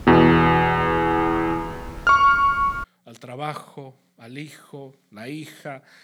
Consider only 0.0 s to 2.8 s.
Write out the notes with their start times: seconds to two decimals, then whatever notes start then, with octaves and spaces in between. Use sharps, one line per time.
0.07 E2 B2
2.07 C#6 F6